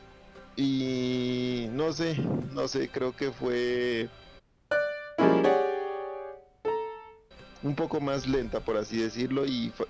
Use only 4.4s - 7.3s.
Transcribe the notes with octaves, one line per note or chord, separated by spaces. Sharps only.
D5 F#6
F3 G3 G#3 A#3 C#4 E4
G4 G#4 C#5 D5 F#5 G5
A4 A#5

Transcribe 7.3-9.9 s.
un poco más lenta, por así decirlo, y,